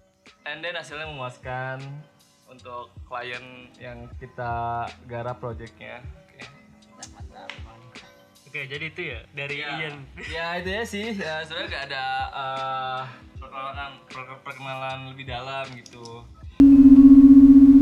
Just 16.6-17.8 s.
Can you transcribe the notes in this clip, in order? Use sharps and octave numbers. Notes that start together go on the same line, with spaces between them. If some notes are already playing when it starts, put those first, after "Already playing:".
Already playing: C#4
C4
C#4